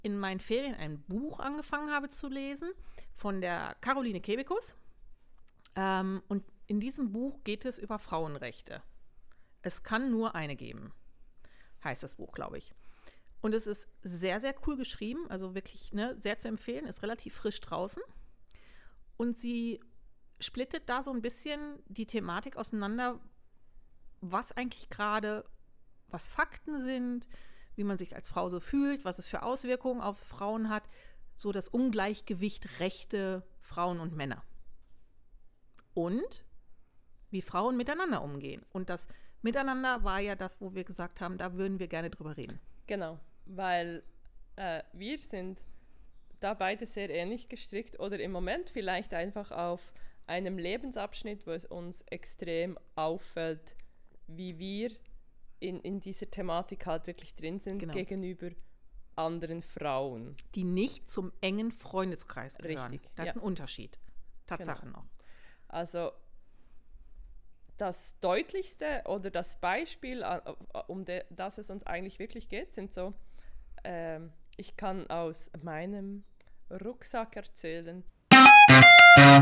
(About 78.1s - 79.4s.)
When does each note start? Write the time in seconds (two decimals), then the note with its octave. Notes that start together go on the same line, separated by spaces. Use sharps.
78.32 C4
78.46 G#5
78.69 C3
78.82 F5
78.99 F5
79.17 C#3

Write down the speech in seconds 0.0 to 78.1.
in meinen Ferien ein Buch angefangen habe zu lesen von der Caroline Kebekus. Ähm, und in diesem Buch geht es über Frauenrechte. Es kann nur eine geben, heißt das Buch, glaube ich. Und es ist sehr, sehr cool geschrieben, also wirklich ne, sehr zu empfehlen, ist relativ frisch draußen. Und sie splittet da so ein bisschen die Thematik auseinander, was eigentlich gerade, was Fakten sind, wie man sich als Frau so fühlt, was es für Auswirkungen auf Frauen hat, so das Ungleichgewicht Rechte Frauen und Männer. Und wie Frauen miteinander umgehen. Und das Miteinander war ja das, wo wir gesagt haben, da würden wir gerne drüber reden. Genau, weil äh, wir sind da beide sehr ähnlich gestrickt oder im Moment vielleicht einfach auf einem Lebensabschnitt, wo es uns extrem auffällt, wie wir in, in dieser Thematik halt wirklich drin sind Genau. gegenüber anderen Frauen. Die nicht zum engen Freundeskreis gehören. Richtig, Das ist ja. ein Unterschied. Tatsache noch. Also das Deutlichste oder das Beispiel, um das es uns eigentlich wirklich geht, sind so, ähm, ich kann aus meinem Rucksack erzählen.